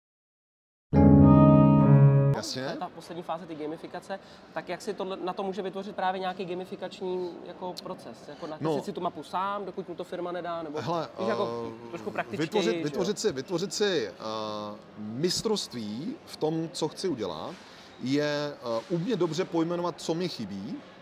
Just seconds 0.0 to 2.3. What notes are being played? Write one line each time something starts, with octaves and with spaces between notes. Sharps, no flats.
E2 G2 D3 G#3 C#4
D#4
C#3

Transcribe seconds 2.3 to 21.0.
Jasně. Ta poslední fáze ty gamifikace. Tak jak si to, na to může vytvořit právě nějaký gamifikační jako proces? Jako na no. si tu mapu sám, sám, dokud mu to firma nedá, nebo Hele, víš, jako uh, trošku praktičtěji. Vytvořit, vytvořit si, vytvořit si uh, mistrovství v tom, co chci udělat, je uh, umě dobře pojmenovat, co mi chybí,